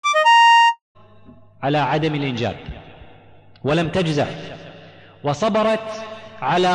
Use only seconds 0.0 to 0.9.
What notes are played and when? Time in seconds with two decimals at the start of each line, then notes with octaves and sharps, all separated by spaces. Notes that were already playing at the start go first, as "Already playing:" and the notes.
0.05 D6
0.15 D#5
0.25 A#5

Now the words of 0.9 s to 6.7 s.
على عدم الإنجاب. ولم تجزع وصبرت على